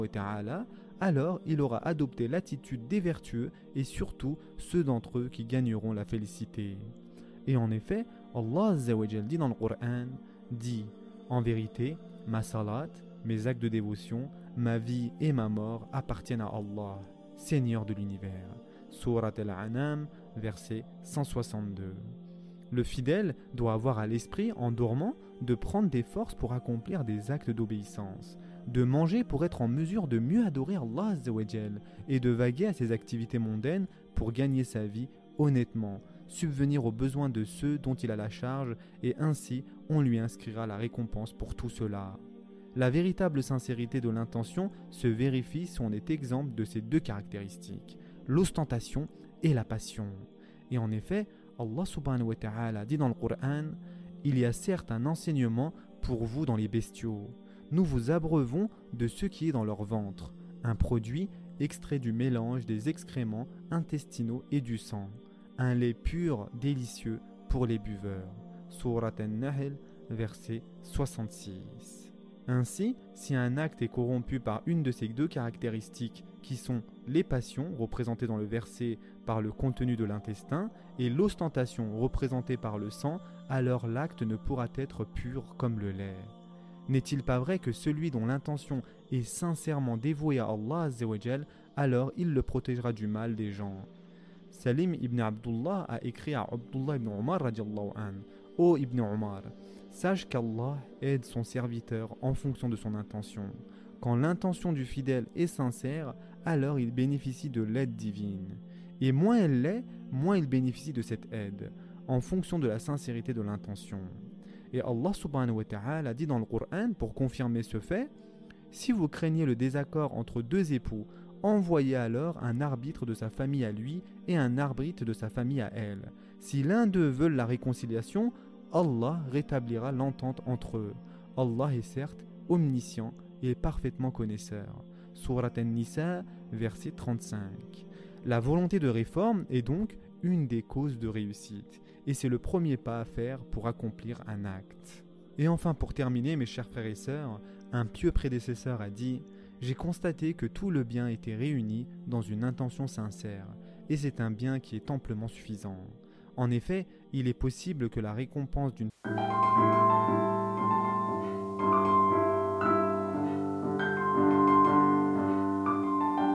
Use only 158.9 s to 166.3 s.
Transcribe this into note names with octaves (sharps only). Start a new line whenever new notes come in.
A2 G3 E4 G6
G5
C6
C6
A2 G3 E4
C6
A5
A2 G3 E4
A2 G3 E4 C6
A5
C6
G2 G3 E4
G2 G3 E4 C6
D6
C6
G2 G3 E4
G2 G3 E4 E6
G2 D3 G3 D4
G2 D3 G3 D4
G6
C6
G2 D3 G3 D4
C6
C6
G2 D3 G3 D4 C6
G2 G3 D4
G2 G3 D4 D6
C6
A5
G3 D4 G5